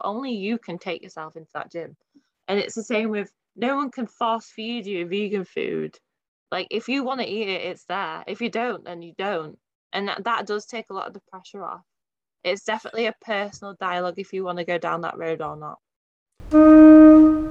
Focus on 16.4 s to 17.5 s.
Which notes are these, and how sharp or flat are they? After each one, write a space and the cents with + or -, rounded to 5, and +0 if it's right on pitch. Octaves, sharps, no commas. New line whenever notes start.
D#4 -5